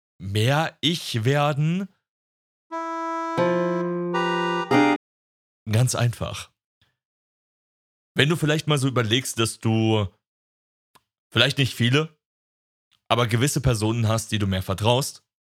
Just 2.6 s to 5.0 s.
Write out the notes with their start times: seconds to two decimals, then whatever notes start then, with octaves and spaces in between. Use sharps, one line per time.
2.71 E4
3.37 F3
4.14 G4 B4 A#5
4.71 D4 G4 G#4 F5 A#5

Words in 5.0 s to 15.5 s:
Ganz einfach. Wenn du vielleicht mal so überlegst, dass du vielleicht nicht viele, aber gewisse Personen hast, die du mehr vertraust